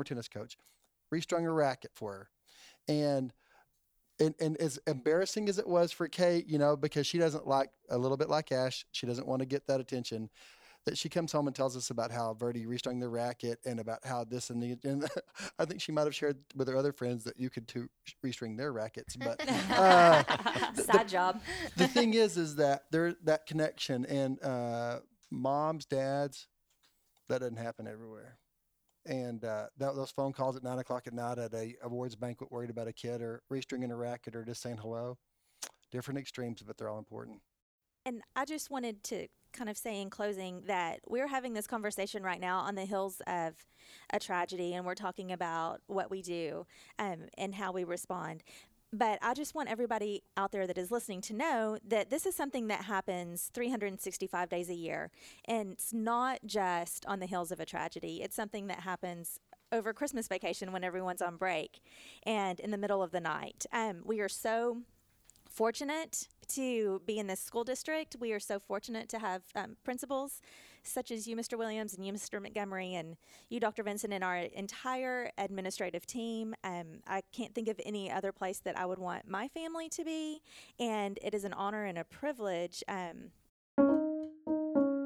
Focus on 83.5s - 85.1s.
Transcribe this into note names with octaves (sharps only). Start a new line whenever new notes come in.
C#4
D#4
D#4
C#4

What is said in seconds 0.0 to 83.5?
tennis coach, restrung a racket for her, and and, and as embarrassing as it was for Kate, you know, because she doesn't like a little bit like Ash, she doesn't want to get that attention. That she comes home and tells us about how Virdie restrung the racket and about how this and the and I think she might have shared with her other friends that you could too restring their rackets. But uh, Side job. the thing is, is that there that connection and uh, moms, dads, that doesn't happen everywhere. And uh, that, those phone calls at nine o'clock at night at a awards banquet, worried about a kid or restringing a racket or just saying hello, different extremes, but they're all important. And I just wanted to kind of say in closing that we're having this conversation right now on the hills of a tragedy, and we're talking about what we do um, and how we respond. But I just want everybody out there that is listening to know that this is something that happens 365 days a year. And it's not just on the hills of a tragedy, it's something that happens over Christmas vacation when everyone's on break and in the middle of the night. Um, we are so fortunate to be in this school district. We are so fortunate to have um, principals such as you, Mr. Williams, and you, Mr. Montgomery, and you, Dr. Vincent, and our entire administrative team. Um, I can't think of any other place that I would want my family to be, and it is an honor and a privilege. Um,